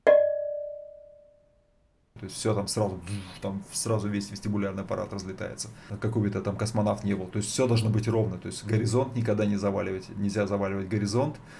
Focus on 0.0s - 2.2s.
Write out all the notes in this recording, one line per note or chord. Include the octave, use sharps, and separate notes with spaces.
D5 D#5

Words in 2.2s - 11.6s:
То есть все там сразу, там сразу весь вестибулярный аппарат разлетается. Какой бы то там космонавт не был. То есть все должно быть ровно. То есть горизонт никогда не заваливать, нельзя заваливать горизонт.